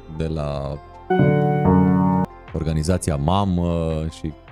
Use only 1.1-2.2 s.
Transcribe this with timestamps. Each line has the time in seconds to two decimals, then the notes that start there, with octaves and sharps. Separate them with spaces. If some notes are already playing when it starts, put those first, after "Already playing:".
Already playing: F#3 F#5
1.19 D3
1.65 F#2